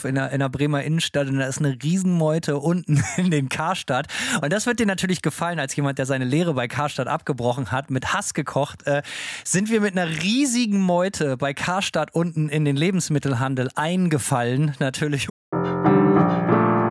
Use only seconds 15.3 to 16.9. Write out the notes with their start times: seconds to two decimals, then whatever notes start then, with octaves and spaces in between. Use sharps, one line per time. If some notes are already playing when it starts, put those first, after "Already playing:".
15.53 F1
15.84 D#2 D3 G3
16.16 A#1
16.48 A#2 A3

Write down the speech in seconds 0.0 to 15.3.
in der, in der Bremer Innenstadt und da ist eine Riesenmeute unten in den Karstadt. Und das wird dir natürlich gefallen, als jemand, der seine Lehre bei Karstadt abgebrochen hat, mit Hass gekocht, äh, sind wir mit einer riesigen Meute bei Karstadt unten in den Lebensmittelhandel eingefallen, natürlich